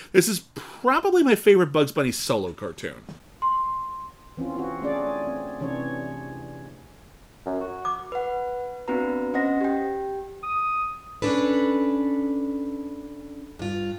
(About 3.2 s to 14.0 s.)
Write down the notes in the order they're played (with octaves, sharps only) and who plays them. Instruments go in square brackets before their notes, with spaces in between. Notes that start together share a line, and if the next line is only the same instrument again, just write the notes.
[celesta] C6
[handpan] E3 C4 C#4 F4
C4 F4 F#4
A3 C#4 D4 G#4 D5
C4
C3 E3 C#4 D4 C#5
[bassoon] F#2
F#4
[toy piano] D6
[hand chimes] B4 F#5
B3 C4 D4 F#4 B4 A#5
C#4 C5 D#5 F#5 A#6
G4 G5
[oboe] D#6
[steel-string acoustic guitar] C#4 D4 A4 B4
G2 F4